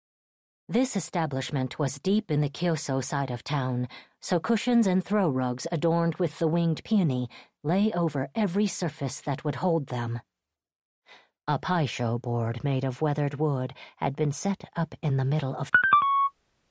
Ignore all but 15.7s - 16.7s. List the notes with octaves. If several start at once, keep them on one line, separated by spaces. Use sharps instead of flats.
F#6
G6
D6
C#6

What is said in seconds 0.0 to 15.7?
This establishment was deep in the Keohso side of town, so cushions and throw rugs adorned with the winged peony lay over every surface that would hold them. A pai-sho board made of weathered wood had been set up in the middle of